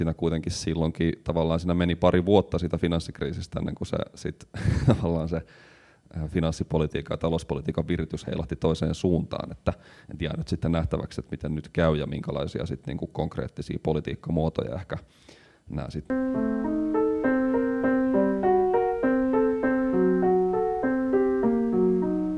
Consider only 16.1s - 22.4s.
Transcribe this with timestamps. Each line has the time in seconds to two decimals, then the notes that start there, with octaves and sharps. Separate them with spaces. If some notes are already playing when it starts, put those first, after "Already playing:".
Already playing: C4
16.34 A3
16.64 D#4
16.94 A4
17.24 C4
17.54 A#4
17.84 C4
18.14 G3
18.43 F#4
18.74 A#4
19.03 C4
19.33 A4
19.63 C4
19.93 F#3
20.22 F#4
20.53 A4
20.83 C4
21.13 G4
21.43 A#3
21.72 F#3
22.02 D#4